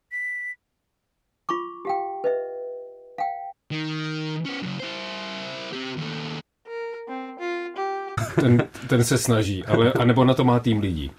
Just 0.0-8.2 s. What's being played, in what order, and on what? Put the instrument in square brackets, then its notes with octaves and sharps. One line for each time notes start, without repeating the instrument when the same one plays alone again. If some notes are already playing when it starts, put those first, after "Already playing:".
[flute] B6
[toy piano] F4 B5 C#6 D6
G4 F5 G5
B4 D#5 E5
F5 G5
[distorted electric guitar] D#3
B3 C#4
F#2 C#3
E4 C5
C4 G4
D#2 A3
[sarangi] A#4
C4
F4
G4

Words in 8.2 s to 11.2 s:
ten, ten, se snaží, ale anebo na to má tým lidí.